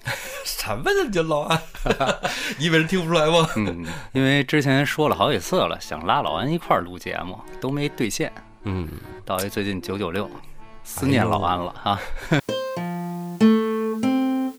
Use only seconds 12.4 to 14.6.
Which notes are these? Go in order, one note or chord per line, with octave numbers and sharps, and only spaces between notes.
C5
F3
A3
C4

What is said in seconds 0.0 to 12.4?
什么人家老安？你以为人听不出来吗？嗯，因为之前说了好几次了，想拉老安一块儿录节目，都没兑现。嗯，道爷最近九九六，思念老安了啊！